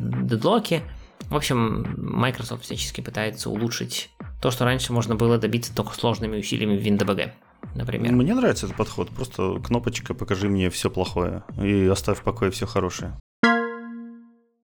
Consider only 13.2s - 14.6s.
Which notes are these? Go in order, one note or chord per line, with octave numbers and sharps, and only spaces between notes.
A#3 C6 F6 G#6 B6